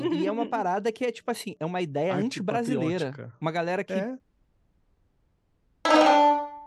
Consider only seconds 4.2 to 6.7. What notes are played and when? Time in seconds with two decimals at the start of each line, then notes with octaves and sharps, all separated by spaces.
5.85 E4
5.90 D#4
5.96 B3
6.01 G3
6.06 D4